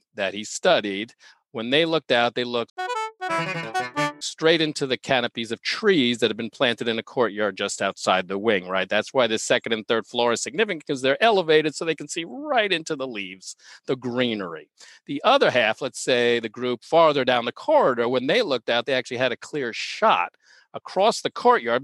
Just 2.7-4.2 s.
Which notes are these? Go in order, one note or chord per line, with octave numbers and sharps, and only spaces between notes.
F#4
B4
A4
F#4
F#3 E4
E3
F#3
E3
A2
F#4
B2
D3 D4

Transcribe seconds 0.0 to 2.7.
that he studied when they looked out, they looked